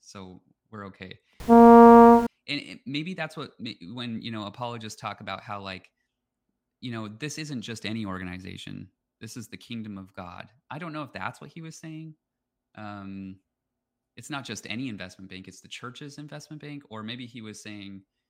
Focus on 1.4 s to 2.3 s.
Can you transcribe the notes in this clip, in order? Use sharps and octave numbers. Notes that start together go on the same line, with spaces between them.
A#3